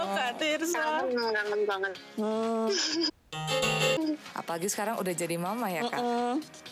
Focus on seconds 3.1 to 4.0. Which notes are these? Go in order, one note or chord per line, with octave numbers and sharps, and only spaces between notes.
D#3
C4 C#4 G#4 A4 G5
D#3 A3 B3 G4 G#4 C#5
E3 G3 C4 G#4 A4 C#5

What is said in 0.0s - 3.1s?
Kak Tirsa. Kangen, kangen banget. Hmm.